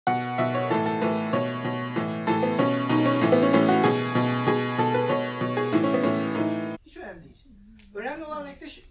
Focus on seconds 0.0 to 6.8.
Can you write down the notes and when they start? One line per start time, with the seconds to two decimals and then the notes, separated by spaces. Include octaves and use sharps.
0.07 B2 F#5
0.38 B2 E5
0.54 C#5
0.70 A2 E3 A4
0.86 A4
1.01 A2 E3 B4
1.33 B2 C#5
1.64 B2
1.96 A2 E3
2.27 A2 E3 A4
2.43 B3
2.59 B2 C#4
2.89 B2 D#4
3.06 C#4
3.22 A2 E3
3.32 B3
3.43 C#4
3.53 A2 E3 C#4
3.69 F#4
3.84 B2 G#4
4.15 B2
4.47 B2 G#4
4.78 B2 A4
4.94 B4
5.09 B2 C#5
5.41 B2
5.57 G#4
5.73 A2 E3 E4
5.84 C#4
5.94 B3
6.04 A2 E3 C#4
6.35 A2 E3 D#4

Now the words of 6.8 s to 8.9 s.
Hiç önemli değil. Önemli olan nokta